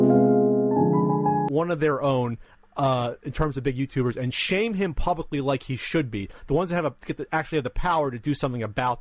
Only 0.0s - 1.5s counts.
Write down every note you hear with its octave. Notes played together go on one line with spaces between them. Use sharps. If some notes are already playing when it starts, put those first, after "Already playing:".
Already playing: C3 G#3 B3 F4
F5
A5
D3 F3 G#3 G#5
B5
G#5
G#5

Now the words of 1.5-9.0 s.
one of their own? Uh, in terms of big YouTubers, and shame him publicly like he should be. The ones that have a, get the, actually have the power to do something about